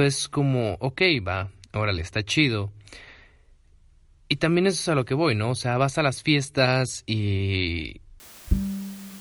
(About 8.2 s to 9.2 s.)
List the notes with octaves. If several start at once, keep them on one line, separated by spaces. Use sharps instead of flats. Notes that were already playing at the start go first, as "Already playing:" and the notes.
G3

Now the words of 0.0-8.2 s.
es como, ok, va, órale, está chido. Y también eso es a lo que voy, ¿no? O sea, vas a las fiestas y,